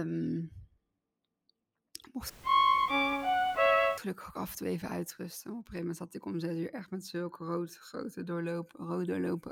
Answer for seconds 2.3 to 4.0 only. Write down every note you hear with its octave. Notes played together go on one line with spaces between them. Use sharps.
C6 C#6
C#4 D6
F#5
C#5 E5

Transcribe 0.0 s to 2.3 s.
um, mocht